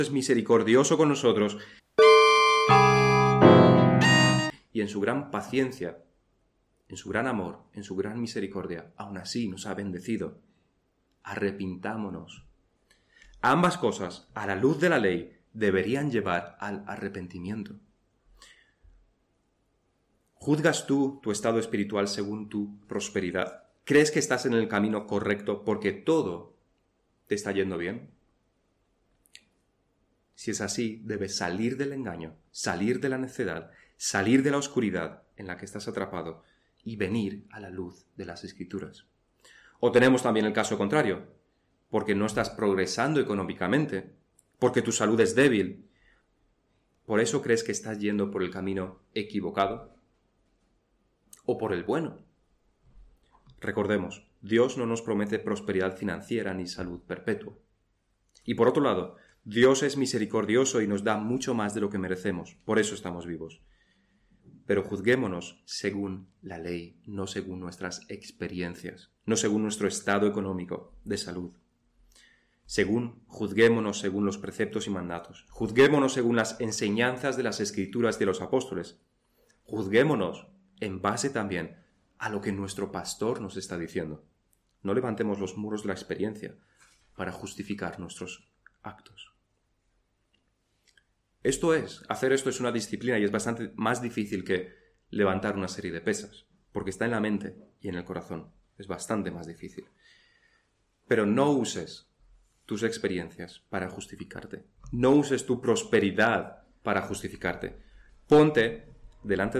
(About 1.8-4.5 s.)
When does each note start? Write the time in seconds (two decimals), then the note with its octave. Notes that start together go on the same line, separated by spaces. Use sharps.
1.99 A4 C6 D6
2.69 C2 G#4 G5 B5 D6 D#6
3.41 G#2 B2 F3 E4
4.01 D#4 A#5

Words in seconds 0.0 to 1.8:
es misericordioso con nosotros